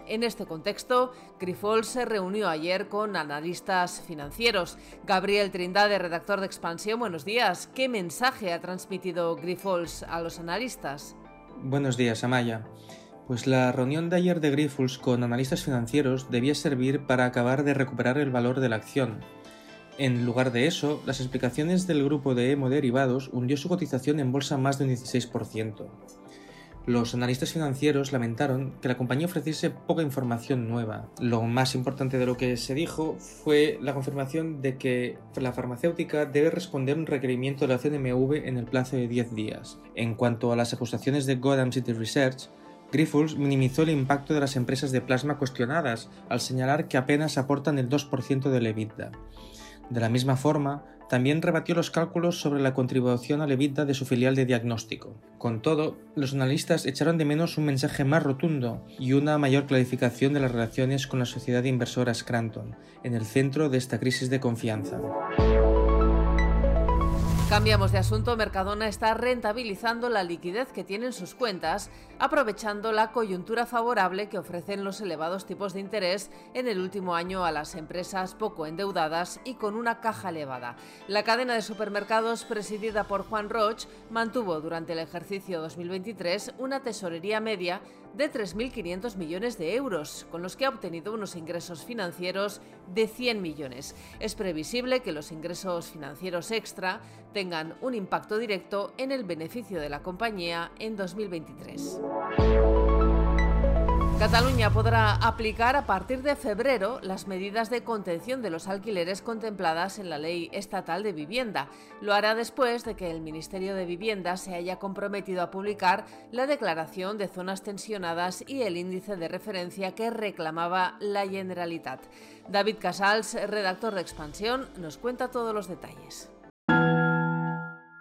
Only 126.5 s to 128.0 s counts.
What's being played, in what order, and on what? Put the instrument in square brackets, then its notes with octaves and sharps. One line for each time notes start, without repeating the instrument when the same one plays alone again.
[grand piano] E3 B3 A5 F6 G#6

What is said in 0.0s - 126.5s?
En este contexto, Grifols se reunió ayer con analistas financieros. Gabriel Trindade, redactor de Expansión, buenos días. ¿Qué mensaje ha transmitido Grifols a los analistas? Buenos días, Amaya. Pues la reunión de ayer de Grifols con analistas financieros debía servir para acabar de recuperar el valor de la acción. En lugar de eso, las explicaciones del grupo de Emo Derivados hundió su cotización en bolsa más de un 16%. Los analistas financieros lamentaron que la compañía ofreciese poca información nueva. Lo más importante de lo que se dijo fue la confirmación de que la farmacéutica debe responder un requerimiento de la CNMV en el plazo de 10 días. En cuanto a las acusaciones de Gotham City Research, Grifols minimizó el impacto de las empresas de plasma cuestionadas al señalar que apenas aportan el 2% del EBITDA. De la misma forma, también rebatió los cálculos sobre la contribución al EBITDA de su filial de diagnóstico. Con todo, los analistas echaron de menos un mensaje más rotundo y una mayor clarificación de las relaciones con la sociedad inversora Scranton, en el centro de esta crisis de confianza. Cambiamos de asunto. Mercadona está rentabilizando la liquidez que tiene en sus cuentas, aprovechando la coyuntura favorable que ofrecen los elevados tipos de interés en el último año a las empresas poco endeudadas y con una caja elevada. La cadena de supermercados presidida por Juan Roch mantuvo durante el ejercicio 2023 una tesorería media de 3.500 millones de euros, con los que ha obtenido unos ingresos financieros de 100 millones. Es previsible que los ingresos financieros extra tengan un impacto directo en el beneficio de la compañía en 2023. Cataluña podrá aplicar a partir de febrero las medidas de contención de los alquileres contempladas en la Ley Estatal de Vivienda. Lo hará después de que el Ministerio de Vivienda se haya comprometido a publicar la declaración de zonas tensionadas y el índice de referencia que reclamaba la Generalitat. David Casals, redactor de Expansión, nos cuenta todos los detalles